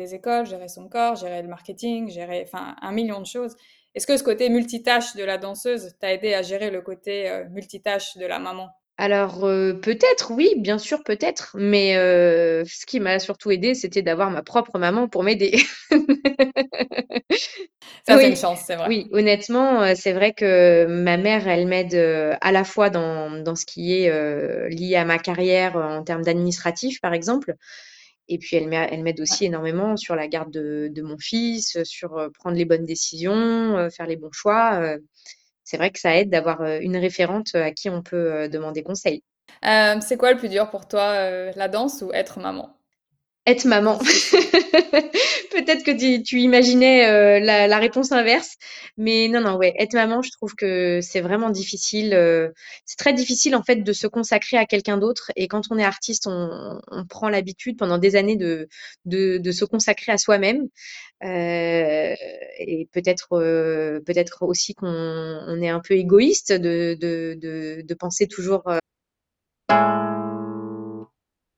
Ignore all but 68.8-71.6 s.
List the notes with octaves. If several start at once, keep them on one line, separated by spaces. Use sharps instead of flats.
A2 G#3 E5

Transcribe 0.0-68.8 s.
des écoles, gérer son corps, gérer le marketing, gérer enfin un million de choses. Est-ce que ce côté multitâche de la danseuse t'a aidé à gérer le côté, multitâche de la maman? Alors, heu, peut-être oui, bien sûr, peut-être, mais heu, ce qui m'a surtout aidée, c'était d'avoir ma propre maman pour m'aider. Ça, c'est une Oui, chance, c'est vrai. oui, honnêtement, heu, c'est vrai que ma mère, elle m'aide, à la fois dans dans ce qui est, lié à ma carrière, en termes d'administratif, par exemple et puis elle m'a elle m'aide Ouais. aussi énormément sur la garde de de mon fils, sur, prendre les bonnes décisions, faire les bons choix, c'est vrai que ça aide d'avoir, une référente, à qui on peut, demander conseil. Hem, c'est quoi le plus dur pour toi, la danse ou être maman? Être maman. Peut-être que tu tu imaginais, heu, la la réponse inverse, mais non, non, ouais, être maman, je trouve que c'est vraiment difficile, heu, c'est très difficile, en fait, de se consacrer à quelqu'un d'autre et quand on est artiste, on on prend l'habitude pendant des années de de de se consacrer à soi-même, heu et peut-être, peut-être aussi qu'on on est un peu égoïste de de de de penser toujours,